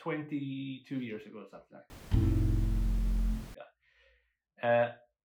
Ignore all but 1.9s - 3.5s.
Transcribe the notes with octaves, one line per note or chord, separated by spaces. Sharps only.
F1 A2